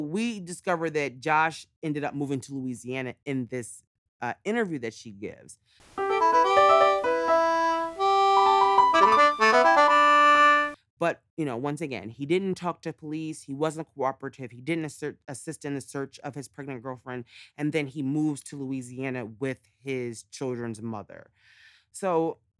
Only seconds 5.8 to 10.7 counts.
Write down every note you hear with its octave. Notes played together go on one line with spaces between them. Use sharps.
G4
G4 A4
E4
E4 B4
G4
D5
E5
D5
E4 B4
E5
G4
B5
A5
B5
B5
E4 D6
G3 A3 B5
D4 D6
A3
B3 E5
E4 G5
D4 A5
D4 B5
D6